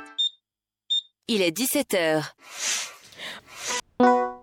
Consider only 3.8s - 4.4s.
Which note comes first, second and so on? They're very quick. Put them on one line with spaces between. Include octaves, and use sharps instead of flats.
B3 F#4 B4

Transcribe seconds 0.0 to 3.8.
Il est 17h.